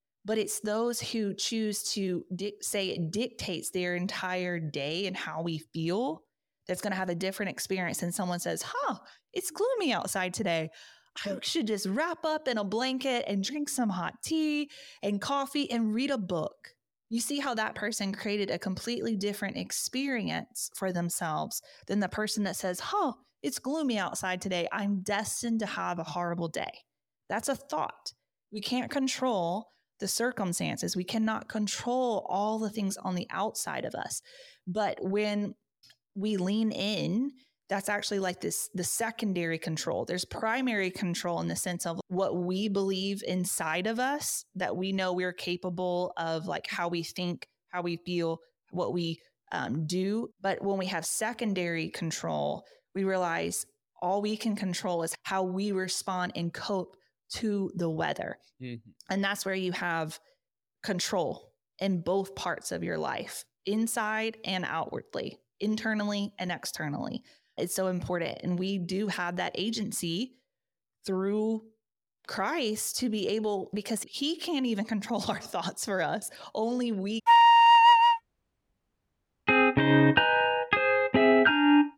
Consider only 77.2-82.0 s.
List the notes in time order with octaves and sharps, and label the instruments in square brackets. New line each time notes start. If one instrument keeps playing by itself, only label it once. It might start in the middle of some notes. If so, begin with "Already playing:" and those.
[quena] A#5
[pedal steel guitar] C4 G#4
C#3 D#4 C5
B4 D#5 G#5 A#5 G6
G#4 C5
C4 G#4 E5
D4 G#5 A#5 F6 G6